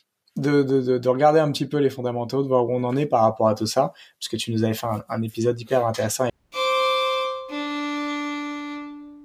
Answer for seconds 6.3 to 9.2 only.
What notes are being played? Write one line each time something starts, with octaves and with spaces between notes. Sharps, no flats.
C5 D6
D4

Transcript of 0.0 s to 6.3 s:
de, de, de, regarder un petit peu les fondamentaux, de voir où on en est par rapport à tout ça, puisque tu nous avais fait un, épisode hyper intéressant il